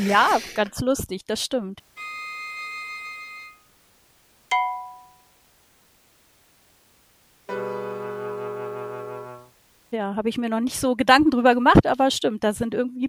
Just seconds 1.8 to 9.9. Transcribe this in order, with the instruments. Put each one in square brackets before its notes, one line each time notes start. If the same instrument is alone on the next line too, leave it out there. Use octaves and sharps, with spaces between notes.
[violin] D#6 C7
[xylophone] F#5 B5 C7 G7
[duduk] B2 [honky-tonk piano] G3 B4 [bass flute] G#4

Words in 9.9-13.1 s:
Ja, habe ich mir noch nicht so Gedanken drüber gemacht, aber stimmt, da sind irgendwie